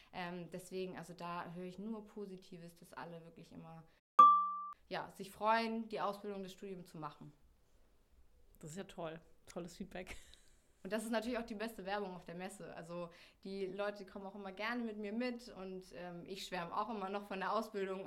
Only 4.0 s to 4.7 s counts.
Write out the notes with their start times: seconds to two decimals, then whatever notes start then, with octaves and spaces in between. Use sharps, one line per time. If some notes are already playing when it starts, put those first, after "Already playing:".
4.19 D6